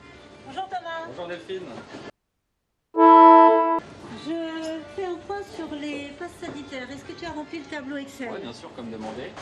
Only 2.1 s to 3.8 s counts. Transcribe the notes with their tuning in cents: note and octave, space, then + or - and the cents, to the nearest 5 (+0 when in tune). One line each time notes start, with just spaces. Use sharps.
E4 +0 A4 +15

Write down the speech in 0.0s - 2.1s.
Bonjour Thomas. Bonjour Delphine.